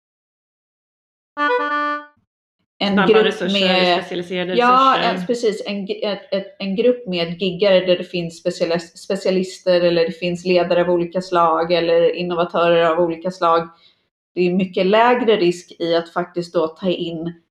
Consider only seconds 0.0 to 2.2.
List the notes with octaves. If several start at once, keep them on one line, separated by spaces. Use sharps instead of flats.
D4
B4
D4
D4